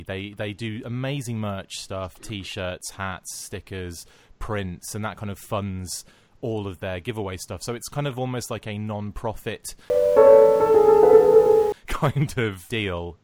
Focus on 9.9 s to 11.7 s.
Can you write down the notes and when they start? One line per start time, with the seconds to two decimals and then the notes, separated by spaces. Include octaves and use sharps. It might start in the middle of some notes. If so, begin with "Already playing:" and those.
Already playing: B4 D5
10.16 A4 C#5
10.60 A4
10.74 G#4
10.88 A4
11.03 B4
11.13 A4
11.23 G#4
11.33 A4
11.46 G#4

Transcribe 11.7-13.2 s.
kind of deal.